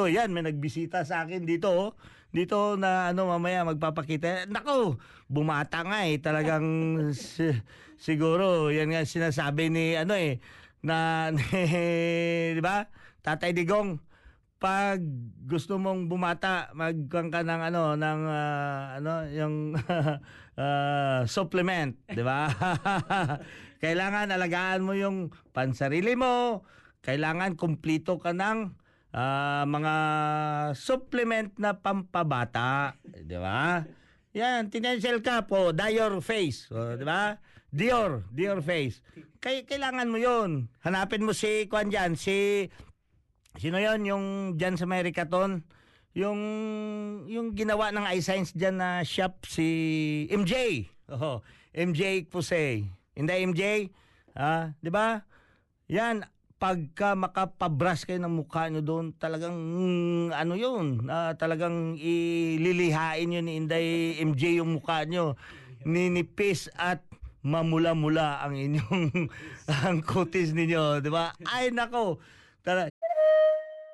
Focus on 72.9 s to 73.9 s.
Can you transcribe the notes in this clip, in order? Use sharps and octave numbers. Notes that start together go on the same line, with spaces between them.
E5
F5
D#5